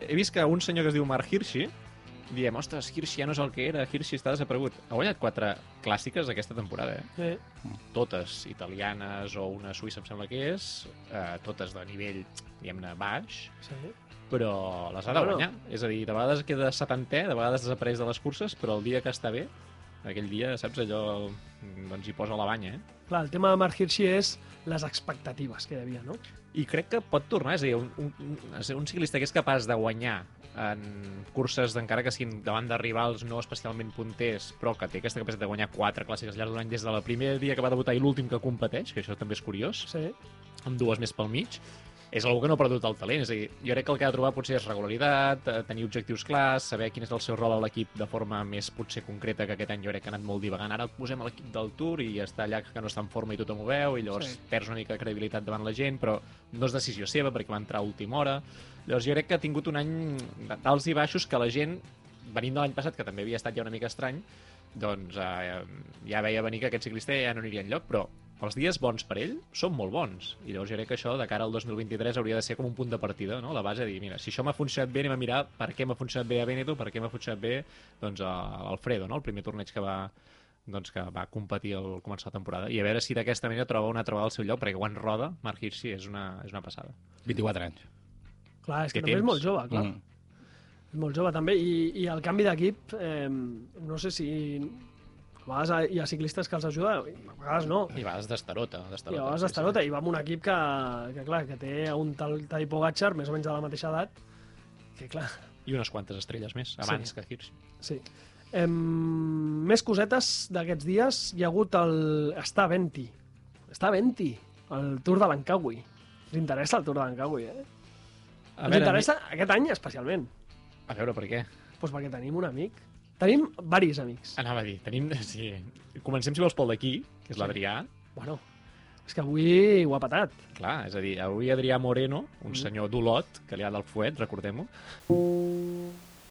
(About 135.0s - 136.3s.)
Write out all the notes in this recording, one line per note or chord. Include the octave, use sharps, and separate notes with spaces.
F3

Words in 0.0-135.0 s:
He vist que un senyor que es diu Mark Hirschi diem, ostres, Hirschi ja no és el que era, Hirschi està desaparegut. Ha guanyat quatre clàssiques aquesta temporada, eh? Sí. Totes italianes o una suïssa, em sembla que és, eh, totes de nivell, diguem-ne, baix, sí. però les ha de Bueno. guanyar. És a dir, de vegades queda setantè, de vegades desapareix de les curses, però el dia que està bé, aquell dia, saps, allò doncs hi posa la banya, eh? Clar, el tema de Mark Hirschi és les expectatives que hi havia, no? I crec que pot tornar, és a dir, un, un, un, ciclista que és capaç de guanyar en curses, encara que siguin davant de rivals no especialment punters, però que té aquesta capacitat de guanyar quatre clàssiques al llarg d'un any des de la primer dia que va debutar i l'últim que competeix, que això també és curiós, Sí. amb dues més pel mig, és algú que no ha perdut el talent. És a dir, jo crec que el que ha de trobar potser és regularitat, eh, tenir objectius clars, saber quin és el seu rol a l'equip de forma més potser concreta, que aquest any jo crec que ha anat molt divagant. Ara el posem a l'equip del Tour i està allà que no està en forma i tothom ho veu, i llavors Sí. sí. perds una mica de credibilitat davant la gent, però no és decisió seva perquè va entrar a última hora. Llavors jo crec que ha tingut un any d'alts i baixos que la gent, venint de l'any passat, que també havia estat ja una mica estrany, doncs eh, ja veia venir que aquest ciclista ja no aniria enlloc, però els dies bons per ell són molt bons. I llavors jo crec que això, de cara al 2023, hauria de ser com un punt de partida, no? La base de dir, mira, si això m'ha funcionat bé, anem a mirar per què m'ha funcionat bé a Benetton, per què m'ha funcionat bé doncs, a Alfredo, no? El primer torneig que va doncs que va competir al començar la temporada i a veure si d'aquesta manera troba una trobada al seu lloc perquè quan roda, Mark Hirschi és una, és una passada 24 anys. Clar, és que també és temps. molt jove, clar. Mm. És molt jove també, i, i el canvi d'equip, eh, no sé si... A vegades hi ha ciclistes que els ajuda, a vegades no. i a vegades d'Estarota I a vegades d'Estarota, i va amb un equip que, que, clar, que té un tal Tadej Pogacar, més o menys de la mateixa edat, que clar, i unes quantes estrelles més abans Sí. que Hirschi sí. Em, més cosetes d'aquests dies, hi ha hagut el... Està a Venti. Està a Venti, el Tour de l'Ancawi. Us interessa el Tour de l'Ancawi, eh? a Us interessa aquest any especialment. A veure per què Pues perquè tenim un amic. Tenim varis amics. Anava a dir, tenim... Sí. Comencem, si vols, pel d'aquí, que és Sí. l'Adrià. Bueno, és que avui ho ha patat. Clar, és a dir, avui Adrià Moreno, un Mm. senyor d'Olot, que li ha del fuet, recordem-ho,